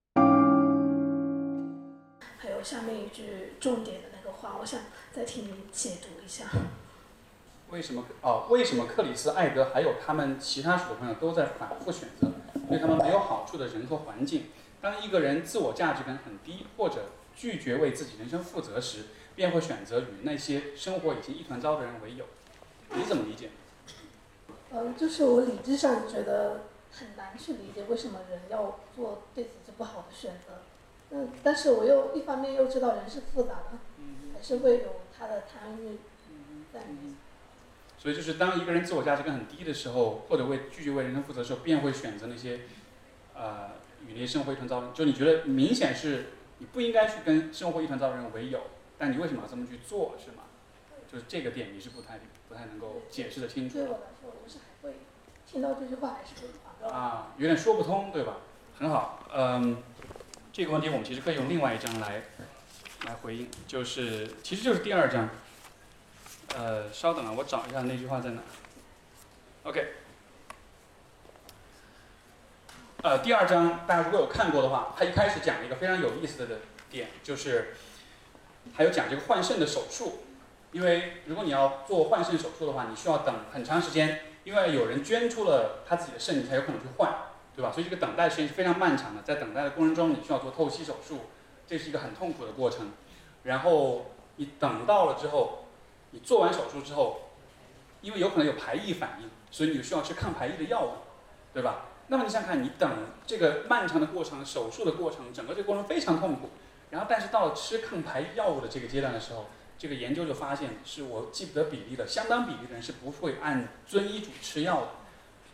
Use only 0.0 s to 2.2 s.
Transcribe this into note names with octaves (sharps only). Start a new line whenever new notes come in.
G#2 E3 C#4 F5 G5 D6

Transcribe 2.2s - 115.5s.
还有下面一句重点的那个话，我想再听你解读一下。为什么哦？为什么克里斯、艾德还有他们其他许多朋友都在反复选择对他们没有好处的人和环境？当一个人自我价值感很低，或者拒绝为自己人生负责时，便会选择与那些生活已经一团糟的人为友。你怎么理解？嗯，就是我理智上觉得很难去理解为什么人要做对自己不好的选择。嗯，但是我又一方面又知道人是复杂的，还是会有他的贪欲在里面。所以就是当一个人自我价值感很低的时候，或者为拒绝为人生负责的时候，便会选择那些，呃，与那些生活一团糟的人。就你觉得明显是你不应该去跟生活一团糟的人为友，但你为什么要这么去做，是吗？就是这个点你是不太不太能够解释的清楚对我来说，我是还会听到这句话，还是会反绕。啊，有点说不通，对吧？很好，嗯，这个问题我们其实可以用另外一张来来回应，就是其实就是第二张。呃，稍等啊，我找一下那句话在哪。OK，呃，第二章大家如果有看过的话，他一开始讲了一个非常有意思的点，就是还有讲这个换肾的手术。因为如果你要做换肾手术的话，你需要等很长时间，因为有人捐出了他自己的肾，你才有可能去换，对吧？所以这个等待时间是非常漫长的。在等待的过程中，你需要做透析手术，这是一个很痛苦的过程。然后你等到了之后，你做完手术之后，因为有可能有排异反应，所以你需要吃抗排异的药物，对吧？那么你想想看，你等这个漫长的过程，手术的过程，整个这个过程非常痛苦。然后，但是到了吃抗排药物的这个阶段的时候，这个研究就发现，是我记不得比例的，相当比例的人是不会按遵医嘱吃药的。